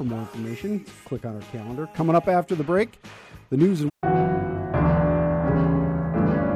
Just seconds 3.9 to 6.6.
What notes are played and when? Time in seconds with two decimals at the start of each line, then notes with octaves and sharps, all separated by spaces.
4.03 G1 F#2 E3 F#4
4.74 E1 D2 D3 F#3 D4
5.44 E1 D2 C#3 G3 C#4
6.14 G1 G2 E3 A3 D4
6.31 C#4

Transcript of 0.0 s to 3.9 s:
more information. Click on our calendar. Coming up after the break, the news and